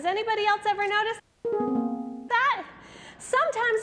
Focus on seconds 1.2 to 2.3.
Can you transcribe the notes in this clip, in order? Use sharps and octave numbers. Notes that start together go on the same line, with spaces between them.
A#4
G#4
B3
C4
A#3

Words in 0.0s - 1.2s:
anybody else ever noticed